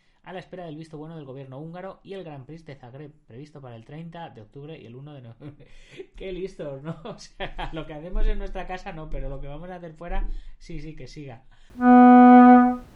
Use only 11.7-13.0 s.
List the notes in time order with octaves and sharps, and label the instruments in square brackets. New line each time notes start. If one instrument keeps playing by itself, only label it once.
[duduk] B3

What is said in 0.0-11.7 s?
a la espera del visto bueno del gobierno húngaro y el Gran Prix de Zagreb, previsto para el 30 de octubre y el 1 de noviembre. ¡Qué listos, ¿no? O sea, lo que hacemos en nuestra casa no, pero lo que vamos a hacer fuera, sí, sí, que siga.